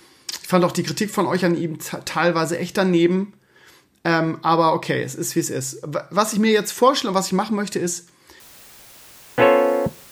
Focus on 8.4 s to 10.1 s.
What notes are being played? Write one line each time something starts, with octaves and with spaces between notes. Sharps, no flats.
B3 C#4 F4 A4 C5 C#5